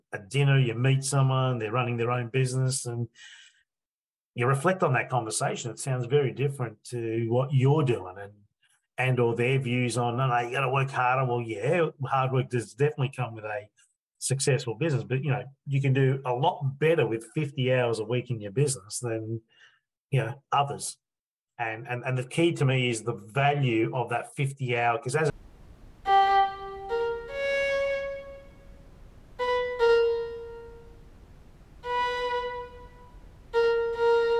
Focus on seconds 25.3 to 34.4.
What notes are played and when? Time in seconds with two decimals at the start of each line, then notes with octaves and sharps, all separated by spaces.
26.06 G4
26.90 A#4
27.32 C#5
29.39 B4
29.80 A#4
31.88 B4
33.54 A#4
33.95 A#4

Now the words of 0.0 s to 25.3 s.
a dinner, you meet someone, they're running their own business, and you reflect on that conversation. It sounds very different to what you're doing, and and or their views on, no, no, you got to work harder. Well, yeah, hard work does definitely come with a successful business, but you know, you can do a lot better with 50 hours a week in your business than you know others. And, and, and the key to me is the value of that 50 hour, because as